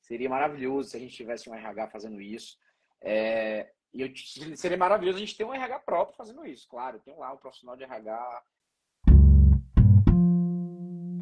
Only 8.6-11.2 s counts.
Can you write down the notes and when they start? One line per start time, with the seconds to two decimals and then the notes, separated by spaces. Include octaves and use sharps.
9.07 C#2 F#2
9.77 G2 A#2
10.07 F3